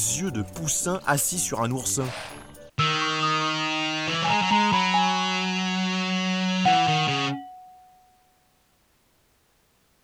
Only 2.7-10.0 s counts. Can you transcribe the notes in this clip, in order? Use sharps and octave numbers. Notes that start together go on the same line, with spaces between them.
D#3 E6
C#6
D#6
E3
F#3 G#5
G#3 A#5
F#3
G#3 A#5
F#3 B5
G#5
E3 F#5
D#3
C#3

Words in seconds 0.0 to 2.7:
yeux de poussin assis sur un oursin.